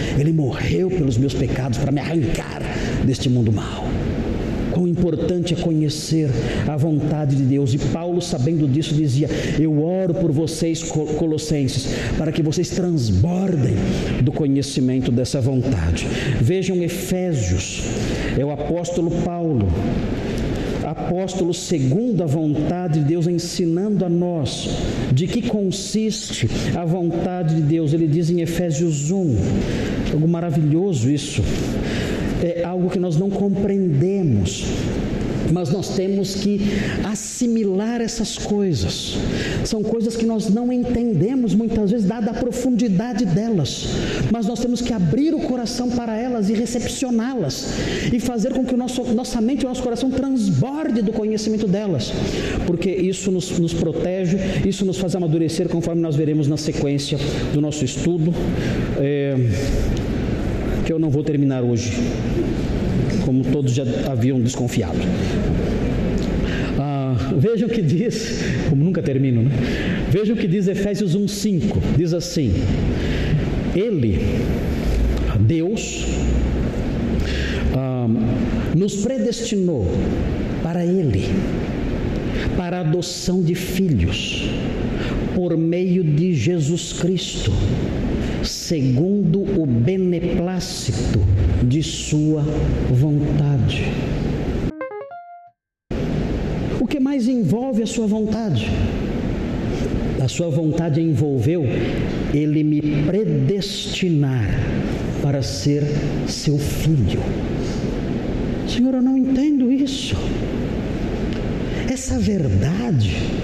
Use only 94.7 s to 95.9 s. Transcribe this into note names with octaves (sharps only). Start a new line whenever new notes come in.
D#4
C5
G#4
C#5
F5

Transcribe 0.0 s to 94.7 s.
Ele morreu pelos meus pecados para me arrancar deste mundo mal. Quão importante é conhecer a vontade de Deus. E Paulo, sabendo disso, dizia: Eu oro por vocês, Colossenses, para que vocês transbordem do conhecimento dessa vontade. Vejam Efésios, é o apóstolo Paulo apóstolo segundo a vontade de Deus, ensinando a nós de que consiste a vontade de Deus. Ele diz em Efésios 1, algo maravilhoso isso, é algo que nós não compreendemos mas nós temos que assimilar essas coisas. São coisas que nós não entendemos muitas vezes, dada a profundidade delas, mas nós temos que abrir o coração para elas e recepcioná-las e fazer com que o nosso, nossa mente e o nosso coração transborde do conhecimento delas, porque isso nos, nos protege, isso nos faz amadurecer, conforme nós veremos na sequência do nosso estudo, é, que eu não vou terminar hoje como todos já haviam desconfiado. Ah, vejam o que diz, como nunca termino, né? Vejam o que diz Efésios 1,5: diz assim: Ele, Deus, ah, nos predestinou para Ele, para a adoção de filhos, por meio de Jesus Cristo, segundo o beneplácito de Sua vontade.